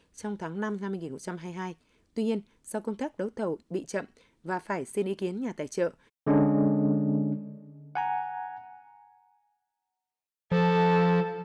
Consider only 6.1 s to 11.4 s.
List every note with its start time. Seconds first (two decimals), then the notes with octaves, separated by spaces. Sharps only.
6.27 D3 G#3 C#4 D4
7.95 F#5 G#5 A#5
10.52 F3 A4